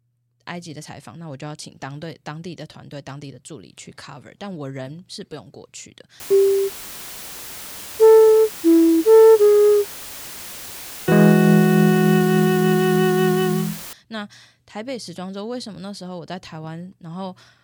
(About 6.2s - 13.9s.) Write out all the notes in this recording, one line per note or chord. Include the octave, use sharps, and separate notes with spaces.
G4
A4
E4
A4
G#4
E3 G#3 F#4